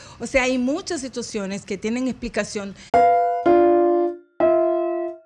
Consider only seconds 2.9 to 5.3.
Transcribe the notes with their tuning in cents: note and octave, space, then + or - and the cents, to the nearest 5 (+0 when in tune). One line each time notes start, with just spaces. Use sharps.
B4 +0 F5 -5
D4 +0 F4 -5 D5 +0
F4 -20 E5 -35